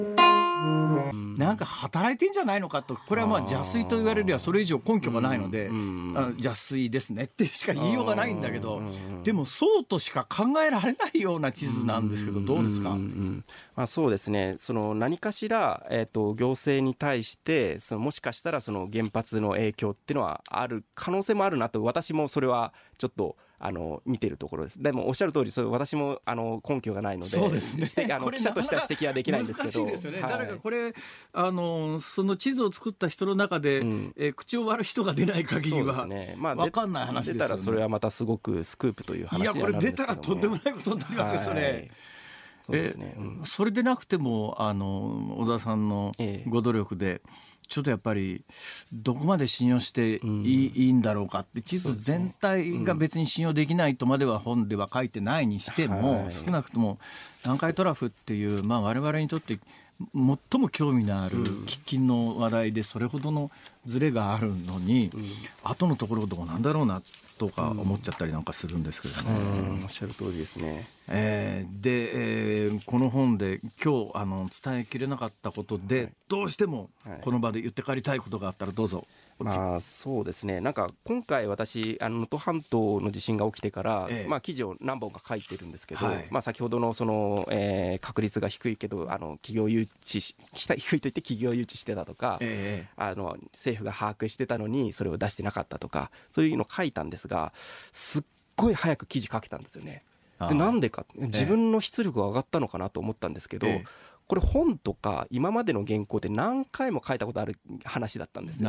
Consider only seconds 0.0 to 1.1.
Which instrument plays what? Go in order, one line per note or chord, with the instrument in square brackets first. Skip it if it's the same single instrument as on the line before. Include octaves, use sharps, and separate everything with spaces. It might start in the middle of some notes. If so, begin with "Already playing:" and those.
Already playing: [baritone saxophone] G#3
[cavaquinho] F4
[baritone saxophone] D#3
D#3
C#3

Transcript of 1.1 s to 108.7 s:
なんか働いてんじゃないのかと、これはまあ邪推と言われるにはそれ以上根拠がないので、あ邪推ですねってしか言いようがないんだけど、でもそうとしか考えられないような地図なんですけど、どうですか？まあ、そうですね、その何かしら、えっと行政に対してその、もしかしたらその原発の影響っていうのはある可能性もあるなと、私もそれはちょっとあの見てるところです。でもおっしゃる通り、それ私もあの根拠がないので、そうですね。あのこれ記者としては指摘はできないんですけど、難しいですよね。はい誰かこれ、あの、その地図を作った人の中で、んえー口を割る人が出ない限りそうでは、すね。まあ、わかんない話ですよね。出たらそれはまたすごくスクープという話いや、にはなるんこれ出ですけどもたらとんでもないことになりますよ、そはいれ。そうですね。うんえそれでなくても、あの、小沢さんのええご努力で、ちょっとやっぱり、どこまで信用していい,、いいんだろうかって、地図全体が別に信用できないとまでは本では書いてないにしても、はい。少なくとも南海トラフっていう、まあ我々にとって最も興味のある喫緊の話題でそれほどのズレがあるのに、後のところどうなんだろうなとか思っちゃったりなんかするんですけどね。うん。おっしゃる通りですね。えーで、えーこの本で今日あの伝えきれなかったことで、どうしてもはい。この場で言って帰りたいことがあったらどうぞ。まあそうですね、なんか今回、私、あの能登半島の地震が起きてから、ええ。まあ、記事を何本か書いてるんですけど、はい。まあ、先ほどのその、えー確率が低いけど、あの企業誘致し、 低いと言って企業誘致してたとか、え。あの政府が把握してたのに、それを出してなかったとか、そういうの書いたんですが、すっごい早く記事書けたんですよね。でなんでか、自分の出力が上がったのかなと思ったんですけど、ええこれ本とか今までの原稿で何回も書いたことある話だったんですよ。